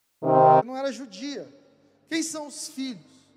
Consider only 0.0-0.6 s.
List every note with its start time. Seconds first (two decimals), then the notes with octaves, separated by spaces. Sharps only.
0.22 C3 D#3 C4